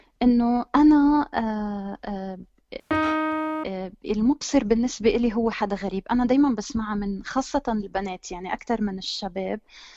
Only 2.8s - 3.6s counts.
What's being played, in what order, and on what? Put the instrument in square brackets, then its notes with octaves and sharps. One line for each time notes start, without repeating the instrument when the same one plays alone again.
[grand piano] D#4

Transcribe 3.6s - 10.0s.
المبصر بالنسبة إلي هو حدا غريب. أنا دايما بسمعها من خاصة البنات يعني أكثر من الشباب